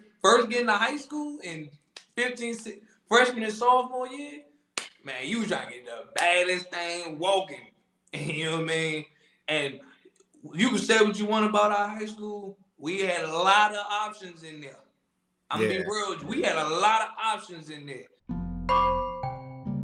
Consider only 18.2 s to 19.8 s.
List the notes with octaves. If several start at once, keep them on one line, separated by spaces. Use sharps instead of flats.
F1 F3 B3
C5 B5 C#6 D6
C3 G5
C#3 G3 A#3